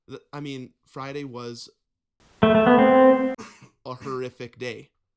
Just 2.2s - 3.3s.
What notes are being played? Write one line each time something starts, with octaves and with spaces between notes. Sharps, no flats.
A3
A3
B3
C4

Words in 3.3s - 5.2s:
a horrific day